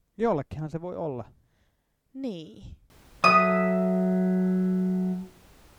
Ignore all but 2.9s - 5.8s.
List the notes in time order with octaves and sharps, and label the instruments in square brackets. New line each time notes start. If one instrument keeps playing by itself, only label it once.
[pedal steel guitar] F#3 A4 E5 [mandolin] D#6